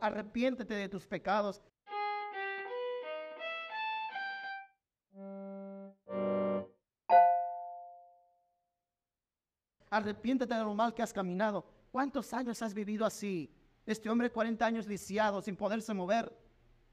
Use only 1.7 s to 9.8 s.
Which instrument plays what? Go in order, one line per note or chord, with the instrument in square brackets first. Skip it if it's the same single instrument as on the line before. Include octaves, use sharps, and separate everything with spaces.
[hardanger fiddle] G#4
G4
B4
D#4
E5
A5
G5
[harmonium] G3
G2 B2 G3 A#4 C5 D5
[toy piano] C5 F5 A5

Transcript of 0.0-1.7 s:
Arrepiéntete de tus pecados.